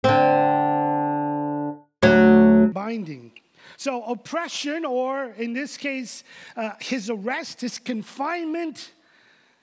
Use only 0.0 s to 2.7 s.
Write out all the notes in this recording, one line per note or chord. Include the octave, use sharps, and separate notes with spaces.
D3 C4
D2 F#3